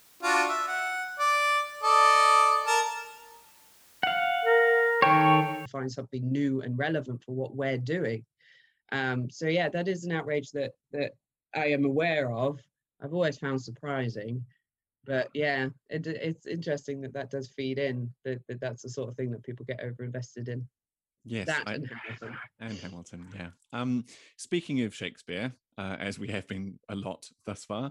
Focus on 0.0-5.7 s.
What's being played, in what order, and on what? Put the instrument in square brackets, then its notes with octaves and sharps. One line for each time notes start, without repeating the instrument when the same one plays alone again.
[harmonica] D4 F4 F#4
E5
F#5
D5
A4 D5 D#5
A#4 A5 A#5
[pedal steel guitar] F5 F#5
[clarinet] A#4
[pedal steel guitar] D#3 A4 C#5 [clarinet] G5